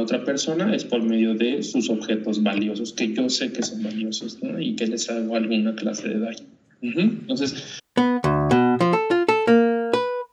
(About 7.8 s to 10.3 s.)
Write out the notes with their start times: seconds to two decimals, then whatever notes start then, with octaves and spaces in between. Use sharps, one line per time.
7.97 B3
8.24 D2
8.51 B2
8.81 F3
8.93 A4
9.11 F4
9.29 A4
9.47 A#3
9.93 B4